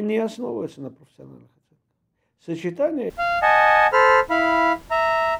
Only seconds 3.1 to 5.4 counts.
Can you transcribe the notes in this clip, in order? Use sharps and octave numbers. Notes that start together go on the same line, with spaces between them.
F5
D#5 F#5 G#5 A5
A4 C5 B5 F6
E4 F5 B5
E5 A#5